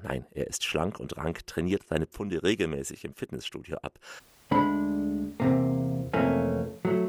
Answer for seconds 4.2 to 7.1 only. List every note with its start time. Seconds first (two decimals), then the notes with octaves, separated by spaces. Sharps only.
4.51 D2 D3 G#3 D4 B5
5.40 E2 C3 A#3
6.13 F2 C3 E3 A3 A#3 C#4
6.85 F#3 A3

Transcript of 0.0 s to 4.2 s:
Nein, er ist schlank und rank, trainiert seine Pfunde regelmäßig im Fitnessstudio ab.